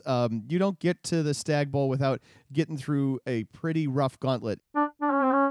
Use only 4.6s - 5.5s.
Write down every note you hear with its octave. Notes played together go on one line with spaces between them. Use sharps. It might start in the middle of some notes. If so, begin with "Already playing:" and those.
D4
D4
C#4
C4
C#4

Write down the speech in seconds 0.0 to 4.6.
Um, you don't get to the Stag Bowl without getting through a pretty rough gauntlet